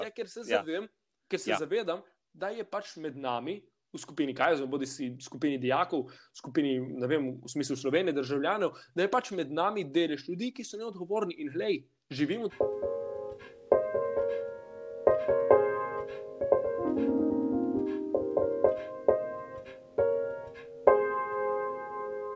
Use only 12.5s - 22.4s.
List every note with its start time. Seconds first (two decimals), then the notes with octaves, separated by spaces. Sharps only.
12.60 G#4 C5
12.82 A#4 C#5
13.72 C5 D#5
13.94 A#4 C#5
14.17 A#4 C#5
15.07 C5 D#5
15.28 A#4 C#5
15.51 G#4 C5
16.41 C#5
16.52 C5
16.64 A#4 C#5
16.78 F4
16.85 C4 D#4
16.96 A#3 C#4
17.07 C4 D#4
17.18 C4 D#4
17.30 C4 D#4
17.52 C#4 F4
17.75 D#4 G4
18.14 C5
18.19 G4 A#4
18.37 C5
18.41 A#4 C#5
18.64 C5 D#5
19.08 C5 D#5
19.98 A#4 C#5
20.87 G#4 C5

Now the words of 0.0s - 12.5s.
Tega, ker se, ja. zavem, ker se ja. zavedam, da je pač med nami, v skupini Kajzer, bodi si v skupini dijakov, v skupini, ne vem, v smislu Slovenije, državljanov, da je pač med nami delež ljudi, ki so neodgovorni in hej, živim v